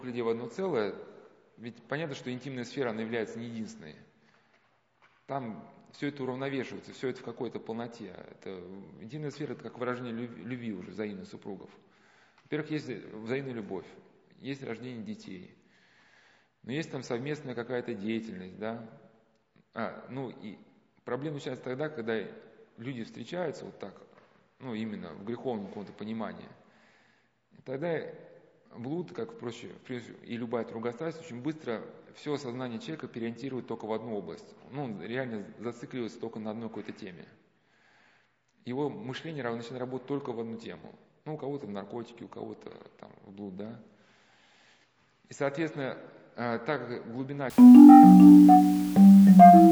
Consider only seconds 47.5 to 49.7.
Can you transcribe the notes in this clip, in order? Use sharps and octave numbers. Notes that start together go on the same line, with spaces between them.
B3
D4
G5
F#3
D4
F#5
G3
F#3
F5
E4